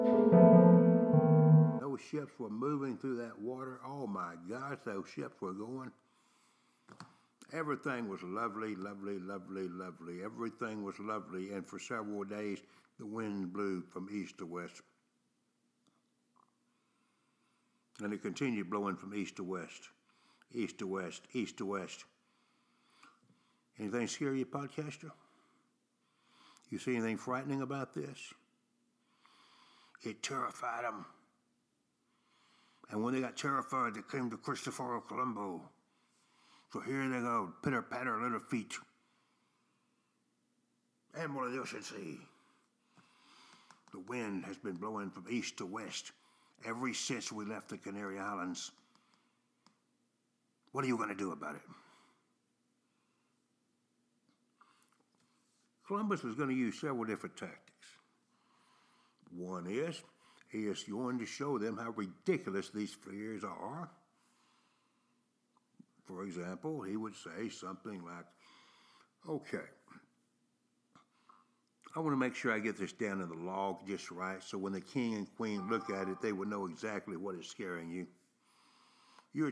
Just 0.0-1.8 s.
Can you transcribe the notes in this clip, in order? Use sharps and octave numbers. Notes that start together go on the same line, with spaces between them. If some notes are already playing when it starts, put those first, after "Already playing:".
Already playing: A3 B3
G#3 A#3
F3 A3 B3
F3
D#3